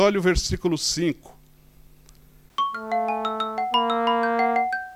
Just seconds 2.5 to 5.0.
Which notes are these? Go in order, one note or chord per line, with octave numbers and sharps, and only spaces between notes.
C#6
A3 F6
F5
G#5
E6
E6
F#5
A#3 B5
E6
B5
G6
F#5
F#5
G6